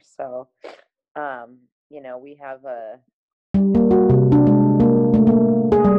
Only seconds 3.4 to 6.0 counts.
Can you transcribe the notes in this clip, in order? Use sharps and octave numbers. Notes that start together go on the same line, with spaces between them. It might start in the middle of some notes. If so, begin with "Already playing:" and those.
G3
A#3
F#4
C3
D4
G#3
A#3
A3
A#3
G#4
G3